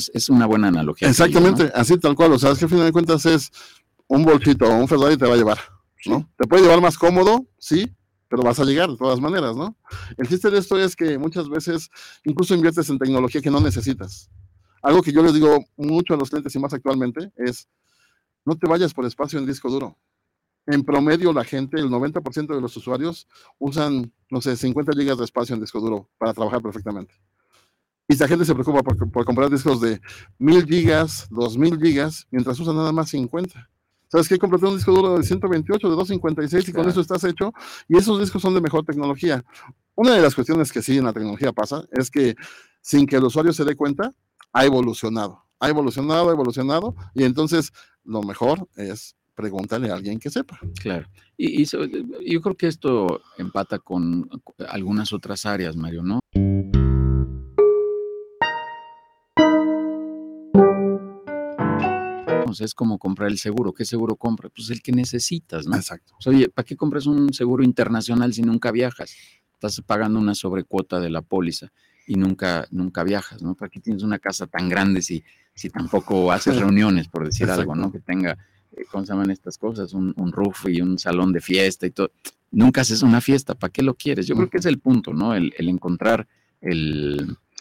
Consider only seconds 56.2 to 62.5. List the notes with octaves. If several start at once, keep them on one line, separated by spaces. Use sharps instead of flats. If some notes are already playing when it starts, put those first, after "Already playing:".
G2
C2
G#4
A#5
D#4 B5
G3 G4
D4
G2 D3 E3 A3
F#4 F#5 E7
E3 B3 A#4 B4 D#5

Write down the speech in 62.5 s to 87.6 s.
O sea, es como comprar el seguro. ¿Qué seguro compra? Pues el que necesitas, ¿no? Exacto. O sea, oye, ¿para qué compras un seguro internacional si nunca viajas? Estás pagando una sobrecuota de la póliza y nunca, nunca viajas, ¿no? ¿Para qué tienes una casa tan grande si, si tampoco haces reuniones, por decir algo, ¿no? Que tenga, ¿cómo se llaman estas cosas? Un, un roof y un salón de fiesta y todo nunca haces una fiesta, ¿para qué lo quieres? Yo creo que es el punto, ¿no? El, encontrar el,